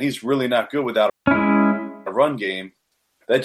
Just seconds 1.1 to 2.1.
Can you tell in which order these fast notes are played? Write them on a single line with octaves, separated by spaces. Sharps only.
C#4 E4 G#3